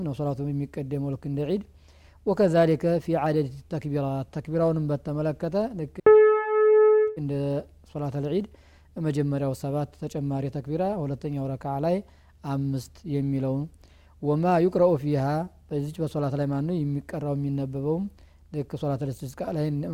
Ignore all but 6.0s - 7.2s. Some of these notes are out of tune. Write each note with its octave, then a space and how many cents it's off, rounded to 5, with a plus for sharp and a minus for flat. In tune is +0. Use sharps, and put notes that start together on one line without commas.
A4 -45